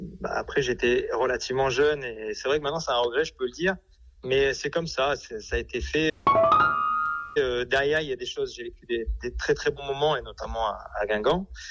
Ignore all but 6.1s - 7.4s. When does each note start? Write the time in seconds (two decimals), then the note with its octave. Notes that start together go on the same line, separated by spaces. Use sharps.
6.27 C#6
6.35 E5
6.43 D6
6.52 D#6
6.60 F6